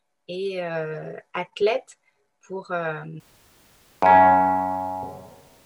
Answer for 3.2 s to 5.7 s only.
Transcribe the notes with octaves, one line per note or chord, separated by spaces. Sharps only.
F#2 C#4